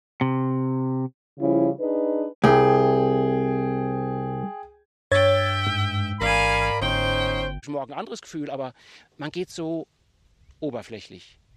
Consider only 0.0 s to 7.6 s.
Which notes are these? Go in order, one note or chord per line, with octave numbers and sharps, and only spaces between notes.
C3
C#3 F3 G3 C#4 E4
D4 D#4 G#4 B4
C2 G#4 G5
G2 C#5 E5 G5 G#6 A6
G#2
A1 A#4 D5 F5 G#5 B5
G1 C#4 D#4 C5 G5